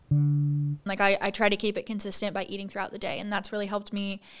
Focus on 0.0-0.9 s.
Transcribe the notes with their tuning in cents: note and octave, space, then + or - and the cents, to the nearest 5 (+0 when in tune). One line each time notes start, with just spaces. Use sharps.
D3 -15